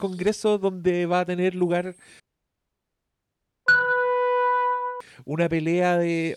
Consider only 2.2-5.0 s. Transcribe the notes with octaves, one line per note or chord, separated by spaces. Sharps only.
B4 F#6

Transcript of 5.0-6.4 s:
una pelea de.